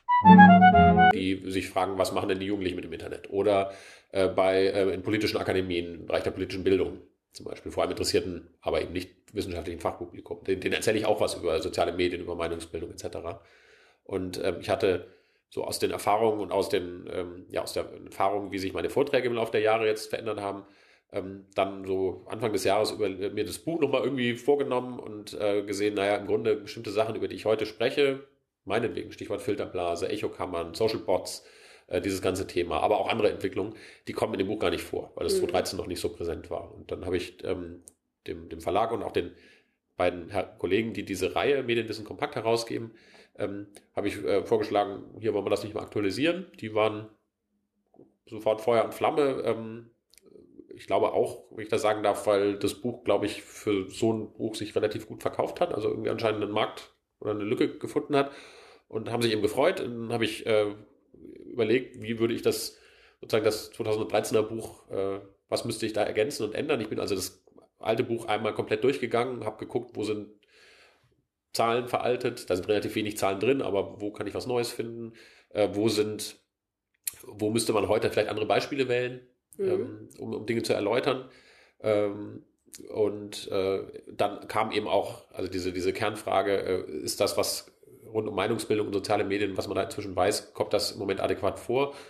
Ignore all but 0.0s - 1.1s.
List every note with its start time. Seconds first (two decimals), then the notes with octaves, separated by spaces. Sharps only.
0.08 B5
0.24 G#2 F#3 A3 A5
0.37 G#5
0.48 F5
0.60 F#5
0.72 F2 F3 G#3 F5
0.95 F#5